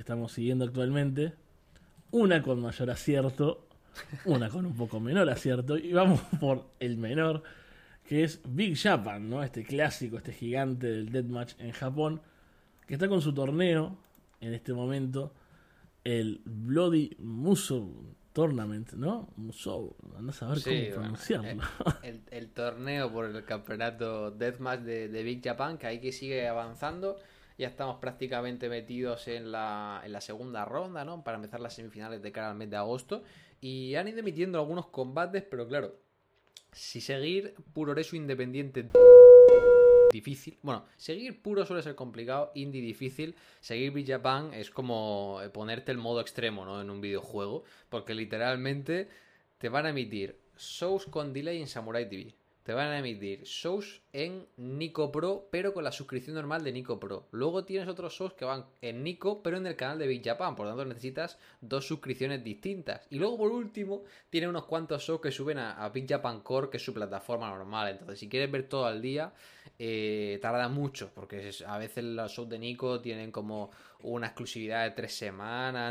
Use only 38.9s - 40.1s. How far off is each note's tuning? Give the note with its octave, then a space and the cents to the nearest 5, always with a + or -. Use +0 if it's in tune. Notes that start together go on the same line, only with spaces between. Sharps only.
B4 -5
B4 -20